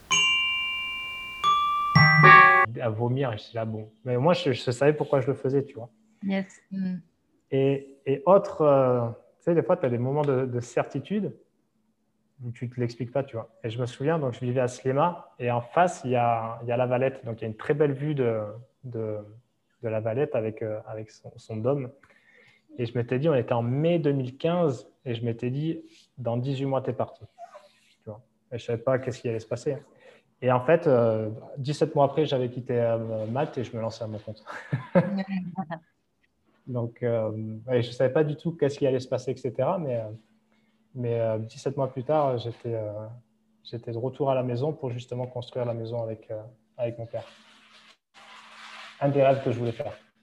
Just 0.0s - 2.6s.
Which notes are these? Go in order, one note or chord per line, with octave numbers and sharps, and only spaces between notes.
C6 D7 F7
D6
D#3 B6
F#4 G4 C#5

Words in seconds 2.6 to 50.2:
à, vomir. Et je suis là, bon. Mais moi, je, savais pourquoi je le faisais, tu vois. Yes. Mm. Et, et, autre, euh, tu sais, des fois, tu as des moments de, de certitude où tu ne te l'expliques pas, tu vois. Et je me souviens, donc, je vivais à Slema, et en face, il y a, y a la Valette. Donc, il y a une très belle vue de, de de la Valette avec, euh, avec son, son, dôme. Et je m'étais dit, on était en mai 2015, et je m'étais dit, dans 18 mois, tu es parti. Tu vois et je ne savais pas qu'est-ce qui allait se passer. Et en fait, 17 euh, mois après, j'avais quitté euh, Malte et je me lançais à mon compte. Donc, je ne savais pas du tout qu'est-ce qui allait se passer, etc. Mais, mais 17 mois plus tard, j'étais j'étais de retour à la maison pour justement construire la maison avec, avec mon père un des rêves que je voulais faire,